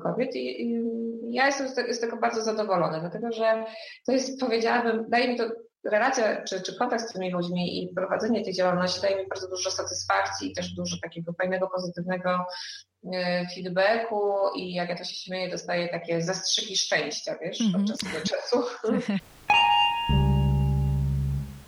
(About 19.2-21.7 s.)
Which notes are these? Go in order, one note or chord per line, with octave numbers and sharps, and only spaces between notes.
G#5 A#5
C#2 G3